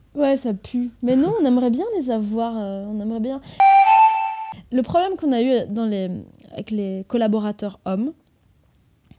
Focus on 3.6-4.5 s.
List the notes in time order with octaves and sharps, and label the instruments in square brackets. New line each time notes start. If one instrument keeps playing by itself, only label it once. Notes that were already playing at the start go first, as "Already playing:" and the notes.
Already playing: [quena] G5
A5